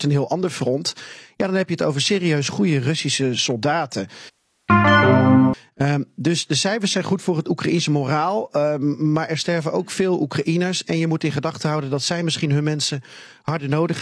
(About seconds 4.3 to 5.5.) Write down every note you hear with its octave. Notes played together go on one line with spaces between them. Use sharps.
G#2 F4
D4 C6
C3